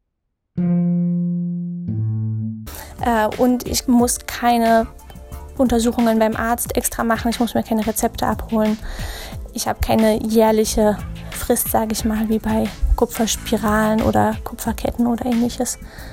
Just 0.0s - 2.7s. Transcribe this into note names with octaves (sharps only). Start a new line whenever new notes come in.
F3
A2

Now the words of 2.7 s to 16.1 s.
Äh, und ich muss keine Untersuchungen beim Arzt extra machen, ich muss mir keine Rezepte abholen. Ich habe keine jährliche Frist, sage ich mal, wie bei Kupferspiralen oder Kupferketten oder ähnliches.